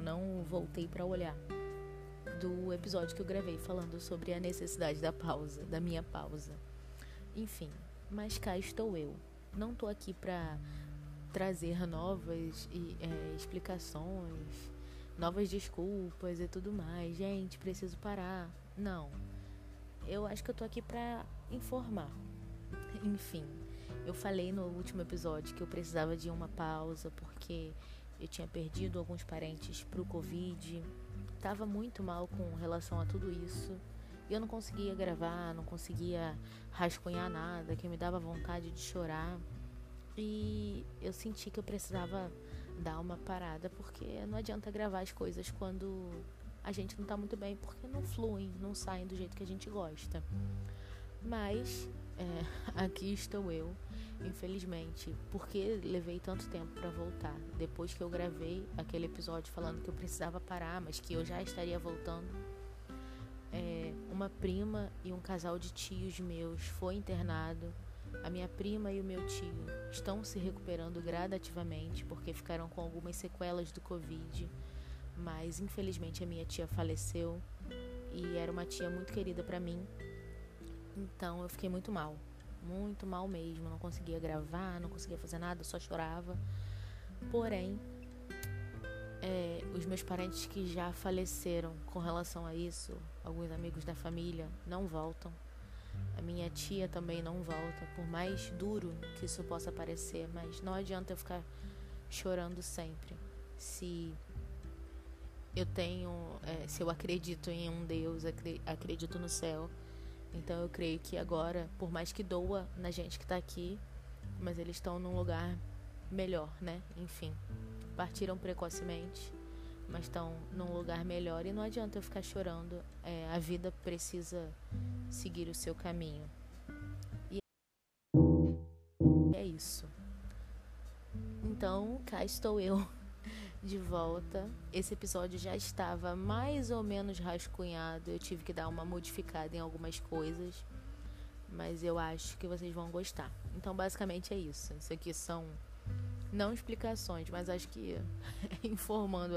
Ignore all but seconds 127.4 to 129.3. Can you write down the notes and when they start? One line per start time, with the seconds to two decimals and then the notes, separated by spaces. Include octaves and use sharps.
128.14 E2 D#3
129.00 E2 D#3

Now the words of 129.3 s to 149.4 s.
é isso. Então, cá estou eu de volta. Esse episódio já estava mais ou menos rascunhado. Eu tive que dar uma modificada em algumas coisas. Mas eu acho que vocês vão gostar. Então, basicamente é isso. Isso aqui são não explicações, mas acho que informando